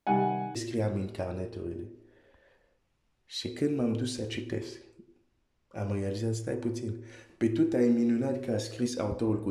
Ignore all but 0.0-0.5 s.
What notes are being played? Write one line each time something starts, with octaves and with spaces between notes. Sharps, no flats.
C3 D#3 G3 F#5 G#5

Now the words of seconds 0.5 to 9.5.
scriam în carneturile. Și când m-am dus să citesc, am realizat, stai puțin, pe tu ai minunat că a scris autorul cu